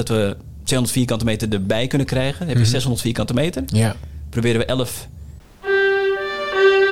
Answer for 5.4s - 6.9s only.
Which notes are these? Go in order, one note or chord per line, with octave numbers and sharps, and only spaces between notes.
G4
D5
G4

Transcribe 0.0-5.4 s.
Dat we 200 vierkante meter erbij kunnen krijgen. Dan heb je Mhm. 600 vierkante meter. Ja. Proberen we 11